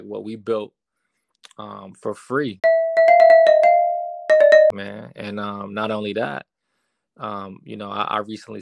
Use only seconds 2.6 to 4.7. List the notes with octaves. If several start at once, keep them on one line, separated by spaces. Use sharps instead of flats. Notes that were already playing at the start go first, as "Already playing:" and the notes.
E5
E5
F5
E5
E5
D#5
F5
D#5
D5
D#5